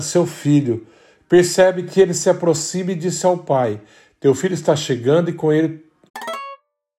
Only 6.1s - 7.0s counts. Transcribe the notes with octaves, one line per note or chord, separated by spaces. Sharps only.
A5
A#5
E5
C#5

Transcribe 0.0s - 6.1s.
seu filho, percebe que ele se aproxima e disse ao pai: Teu filho está chegando e com ele